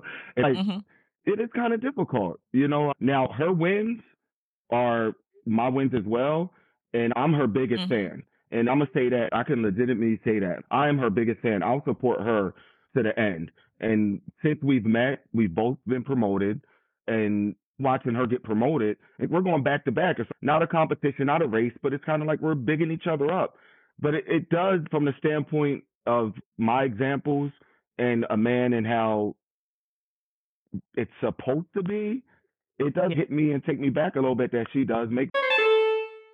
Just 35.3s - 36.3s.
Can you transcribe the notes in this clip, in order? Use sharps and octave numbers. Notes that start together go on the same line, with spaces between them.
C#5
C5
A5
A4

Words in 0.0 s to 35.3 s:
like, Mhm. it is kind of difficult, you know. Now her wins are my wins as well, and I'm her biggest Mhm. fan. And I'm gonna say that I can legitimately say that I am her biggest fan. I'll support her to the end. And since we've met, we've both been promoted, and watching her get promoted, like we're going back to back. It's not a competition, not a race, but it's kind of like we're bigging each other up. But it, it does, from the standpoint of my examples and a man and how it's supposed to be, it does hit me and take me back a little bit that she does make